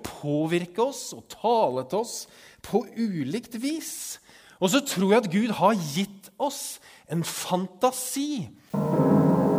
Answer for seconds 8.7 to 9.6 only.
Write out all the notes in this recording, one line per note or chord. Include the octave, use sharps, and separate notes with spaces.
F#1
F#2 E3 G#3 C4
F#1
F#2 E3 G#3 C4